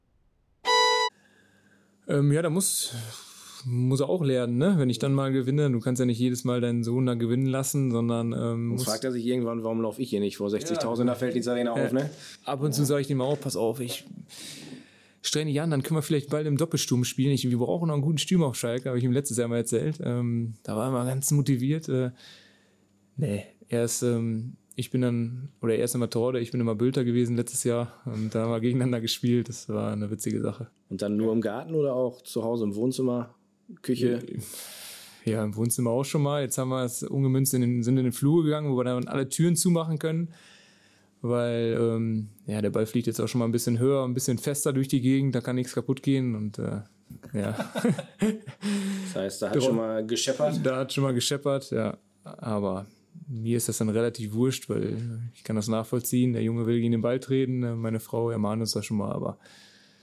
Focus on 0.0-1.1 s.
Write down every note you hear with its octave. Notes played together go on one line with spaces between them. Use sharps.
A4 B4 B5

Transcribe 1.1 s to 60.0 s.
Ähm, ja, da muss, muss er auch lernen, ne? Wenn ich dann mal gewinne, du kannst ja nicht jedes Mal deinen Sohn da gewinnen lassen, sondern ähm, muss fragt er sich irgendwann, warum laufe ich hier nicht vor 60.000 ja. Felddienstarena auf, ne? Ab und zu sage ich dem auch, pass auf, ich streng dich an, dann können wir vielleicht bald im Doppelsturm spielen. Ich, wir brauchen noch einen guten Sturm auf Schalke, habe ich ihm letztes Jahr mal erzählt. Ähm, da war er mal ganz motiviert. Äh, nee, er ist, ähm, ich bin dann, oder er ist immer Torde, ich bin immer Bülter gewesen letztes Jahr und da haben wir gegeneinander gespielt. Das war eine witzige Sache. Und dann nur im Garten oder auch zu Hause im Wohnzimmer? Küche. Ja, im Wohnzimmer auch schon mal. Jetzt haben wir es ungemünzt in den, sind in den Flur gegangen, wo wir dann alle Türen zumachen können. Weil ähm, ja, der Ball fliegt jetzt auch schon mal ein bisschen höher, ein bisschen fester durch die Gegend, da kann nichts kaputt gehen und äh, ja. das heißt, da hat schon mal gescheppert? Da hat schon mal gescheppert, ja. Aber mir ist das dann relativ wurscht, weil ich kann das nachvollziehen. Der Junge will gegen den Ball treten, meine Frau ermahnt uns das schon mal, aber